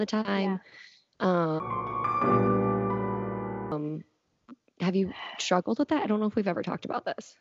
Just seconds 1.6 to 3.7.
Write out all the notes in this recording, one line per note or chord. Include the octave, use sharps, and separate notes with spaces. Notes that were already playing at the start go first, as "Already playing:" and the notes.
Already playing: B1 A#2 F#3 C#6 D6
C6
C#6
D6
B1 A#2 G3 B3 D4 D6
B5